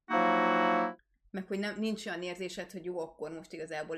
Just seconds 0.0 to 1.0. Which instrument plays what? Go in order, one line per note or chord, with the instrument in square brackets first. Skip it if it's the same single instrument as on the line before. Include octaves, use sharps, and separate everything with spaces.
[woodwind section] F3 F#3 A#3 D#4 E4 F#4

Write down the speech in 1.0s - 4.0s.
Meg hogy nem, nincs olyan érzésed, hogy jó, akkor most igazából